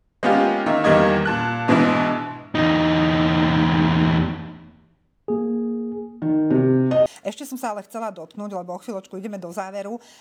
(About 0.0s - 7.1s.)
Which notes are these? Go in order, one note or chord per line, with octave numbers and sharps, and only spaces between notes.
G#3 A#3 B3 C#4 F4 G4
D#3 A#3 D#4 E5
E2 D#3 G3 A#3 D#5 G#6
A#2 A5 F#6
G#2 B2 E3 G#3 D4 E4
E2 D#4
A#3 G#4
D#3
C3
D#5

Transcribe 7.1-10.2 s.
Ešte som sa ale chcela dotknúť, lebo o chvíľočku ideme do záveru.